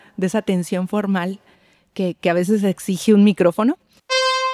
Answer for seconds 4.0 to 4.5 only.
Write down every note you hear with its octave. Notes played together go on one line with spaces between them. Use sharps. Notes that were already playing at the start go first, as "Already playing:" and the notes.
C5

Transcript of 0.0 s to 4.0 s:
de esa tensión formal que, a veces exige un micrófono,